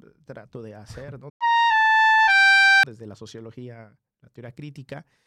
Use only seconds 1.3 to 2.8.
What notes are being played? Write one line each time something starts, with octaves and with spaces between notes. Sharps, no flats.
A#5
A5
G5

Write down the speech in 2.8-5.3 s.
Desde la sociología La teoría crítica